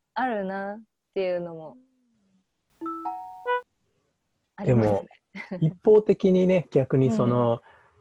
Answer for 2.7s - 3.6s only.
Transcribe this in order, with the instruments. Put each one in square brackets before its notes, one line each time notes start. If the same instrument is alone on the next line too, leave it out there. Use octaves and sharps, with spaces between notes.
[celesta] E4 E6
F#5 G#5 A#5
[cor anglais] B4